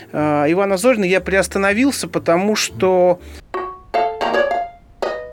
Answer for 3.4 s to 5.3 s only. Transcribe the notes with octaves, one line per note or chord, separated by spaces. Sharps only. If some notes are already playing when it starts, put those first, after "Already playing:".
F#4
A4 F5
D#3 A#3 A#5
G#4 C#5 D5
F5
B4 D#5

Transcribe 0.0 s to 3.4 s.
Ивана Зорина я приостановился, потому что